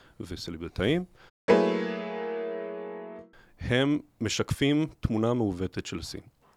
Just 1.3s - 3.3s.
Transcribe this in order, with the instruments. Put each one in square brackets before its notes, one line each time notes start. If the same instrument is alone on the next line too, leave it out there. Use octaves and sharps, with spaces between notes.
[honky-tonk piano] F#3 A3 A#3 E4 G#4 B4